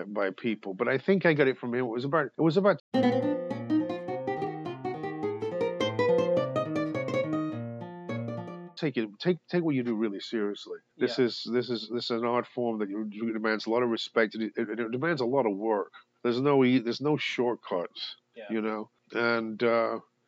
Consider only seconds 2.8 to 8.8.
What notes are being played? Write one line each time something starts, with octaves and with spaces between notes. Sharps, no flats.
A#2 C4
B3
C4
F3 D4
A#2 C#4
D#4
F3
F4
C3 F#4
G4
D#3
G4
F#4
C3 F4
F#4
D#3
G4
A2 G#4
A4
F3
A#4
A2 C5
B4
F3
C5
C3 D5
D#5
D#3
D5
C3 C#5
C5
C#5
D#3
D#5
A#2
F3
A#2 C#5
D5
F3
D5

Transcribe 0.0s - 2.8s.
by people. But I think I got it from him. It was about it was about